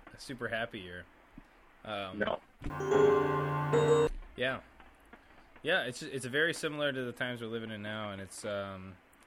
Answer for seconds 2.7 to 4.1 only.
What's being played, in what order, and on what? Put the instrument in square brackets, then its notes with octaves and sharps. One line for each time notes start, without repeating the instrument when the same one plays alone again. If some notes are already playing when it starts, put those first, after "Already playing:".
Already playing: [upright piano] G1 F2 D3
[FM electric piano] G4
[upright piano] G1 F2 D3 [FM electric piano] G#4
[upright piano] G1 F2 D3 [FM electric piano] A#4
[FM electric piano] A#4